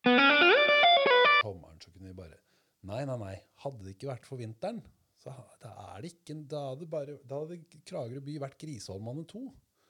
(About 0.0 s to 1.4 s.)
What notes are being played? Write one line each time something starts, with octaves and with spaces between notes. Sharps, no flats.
B3
C#4
D4
F4
D5
D5
F5
C#5
C#5
B4
D5